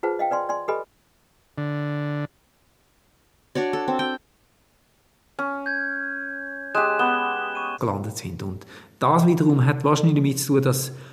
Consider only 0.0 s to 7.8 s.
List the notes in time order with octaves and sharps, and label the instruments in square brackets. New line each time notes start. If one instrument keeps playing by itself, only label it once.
[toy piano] F4 G#4 B4 C5 F#5 A5
D#5 F5 G5
B4 D5 G#5 C6
D5 G#5 C6
G4 A4 B4 D#5 G#5 B5
[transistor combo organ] D3
[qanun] D4 F#4 C#5 D5
A4
C4
G5
[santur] C#4
[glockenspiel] G6 G#6
[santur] G#3 G4 [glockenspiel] G#5 F#6 E7
[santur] B3 [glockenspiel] E7 G7
[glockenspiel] C#6 D#7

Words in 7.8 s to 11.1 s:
gelandet sind. Und das wiederum hat wahrscheinlich damit zu tun, dass